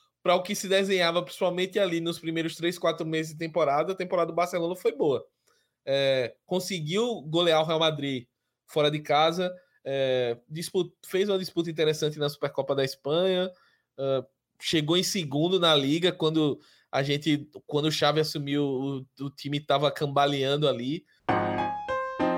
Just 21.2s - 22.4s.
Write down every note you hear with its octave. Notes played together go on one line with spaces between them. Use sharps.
G#1 G#2 F3 C4 D#4 F#5
G#5
C5
F3 C4 D#4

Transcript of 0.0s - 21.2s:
para o que se desenhava, principalmente ali nos primeiros três, quatro meses de temporada, a temporada do Barcelona foi boa. É, conseguiu golear o Real Madrid fora de casa, é, disputa, fez uma disputa interessante na Supercopa da Espanha, chegou em segundo na liga quando a gente, quando o Xavi assumiu, o, o time estava cambaleando ali,